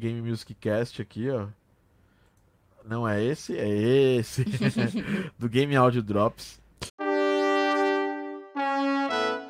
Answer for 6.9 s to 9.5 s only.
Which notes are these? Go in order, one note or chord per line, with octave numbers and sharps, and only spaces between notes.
D4 G4
C#4
A2 B3 A4 B4 E5